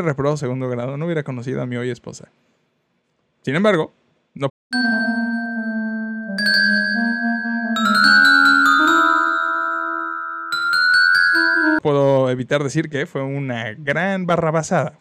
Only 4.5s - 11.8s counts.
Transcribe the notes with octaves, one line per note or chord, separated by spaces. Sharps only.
B3 G6
A#3
A3
A#3
A3
G3
G#3 G#6
G6
G#6
G#3
A#3
A#3
A#3
A3
E6
G#3 F6
F#6
C#4 G6
F6
F6
D#6
D#4
E4 E6
F6
F#6
G6
G#6
E4 G6
E4
D#4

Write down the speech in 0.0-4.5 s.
reprobado segundo grado, no hubiera conocido a mi hoy esposa. Sin embargo, no